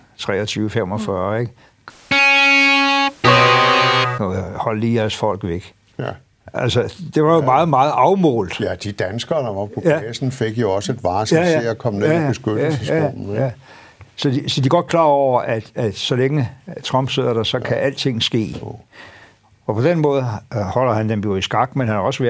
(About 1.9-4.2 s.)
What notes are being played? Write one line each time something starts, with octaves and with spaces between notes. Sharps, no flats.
C#4
B2 G4 C5 C#5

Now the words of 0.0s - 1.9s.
23.45, mm. ikke?